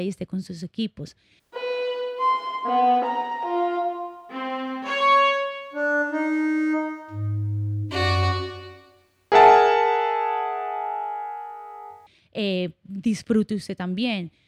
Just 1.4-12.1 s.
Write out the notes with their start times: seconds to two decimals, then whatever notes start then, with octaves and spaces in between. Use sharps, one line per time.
1.54 B4
2.20 C6
2.66 B3
3.05 A#5
3.45 F4
4.34 C4
4.86 C#5
5.74 D4
6.12 D#4
7.11 G#2
7.91 F#2 F#4 D5
9.32 G#4 A#4 E5 F#5 A5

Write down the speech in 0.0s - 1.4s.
y esté con sus equipos.